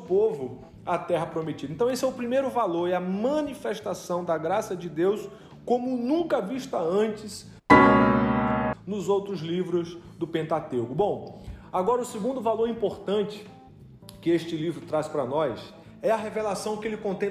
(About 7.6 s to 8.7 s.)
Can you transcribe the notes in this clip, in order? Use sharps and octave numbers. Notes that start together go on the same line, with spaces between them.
C#2 B2 A#3 C#4 B5 B6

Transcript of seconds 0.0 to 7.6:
povo a terra prometida. Então, esse é o primeiro valor, é a manifestação da graça de Deus como nunca vista antes